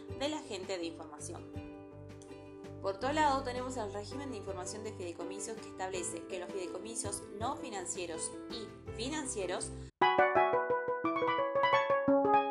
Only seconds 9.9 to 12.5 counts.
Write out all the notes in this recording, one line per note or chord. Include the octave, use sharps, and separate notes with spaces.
F#4 G#5 B5
F#4 D5 F#5
F#4 E5 G#5
B4
B4
B4
E4 D6
C#6
B4
B5 D6
C#5
C#5
B5
C#5 A5 C#6
C#5
C#4
G#4
G#5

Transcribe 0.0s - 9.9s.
del agente de información. Por otro lado, tenemos el régimen de información de fideicomisos que establece que los fideicomisos no financieros y financieros